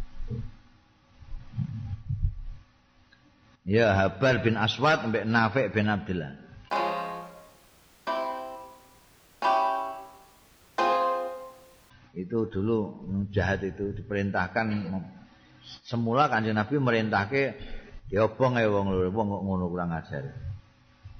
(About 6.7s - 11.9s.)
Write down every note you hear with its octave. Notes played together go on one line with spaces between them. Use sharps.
F3 G#3 C#4
C4 E4 G4
C#4 E4 G4
C4 F4 G#4 C5